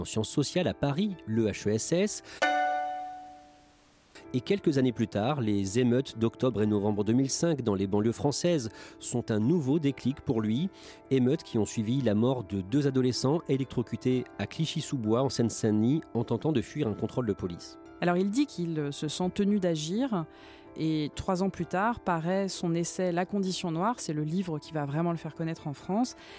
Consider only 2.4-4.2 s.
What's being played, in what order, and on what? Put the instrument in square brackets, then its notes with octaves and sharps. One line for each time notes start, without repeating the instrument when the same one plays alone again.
[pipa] D4 F#5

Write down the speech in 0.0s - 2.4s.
en sciences sociales à Paris, l'EHESS,